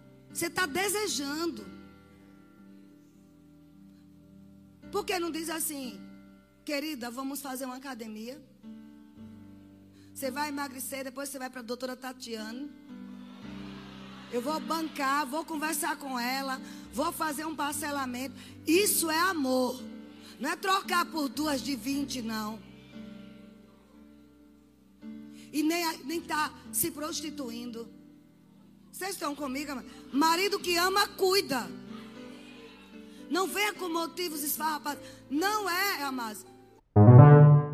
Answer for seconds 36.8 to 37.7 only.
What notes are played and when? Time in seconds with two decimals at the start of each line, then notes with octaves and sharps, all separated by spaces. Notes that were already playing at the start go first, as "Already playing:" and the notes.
36.96 G#2
37.07 B2
37.18 D3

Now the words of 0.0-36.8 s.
Você está desejando. Por que não diz assim, querida, vamos fazer uma academia? Você vai emagrecer, depois você vai para a doutora Tatiana. Eu vou bancar, vou conversar com ela, vou fazer um parcelamento. Isso é amor. Não é trocar por duas de vinte, não. E nem, nem tá se prostituindo. Vocês estão comigo? Marido que ama, cuida. Não venha com motivos esfarrapados. Não é, amados.